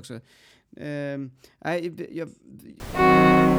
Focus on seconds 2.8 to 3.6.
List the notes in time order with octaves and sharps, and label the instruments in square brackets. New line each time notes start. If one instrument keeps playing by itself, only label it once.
[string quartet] D#3 F#3 C4 F#4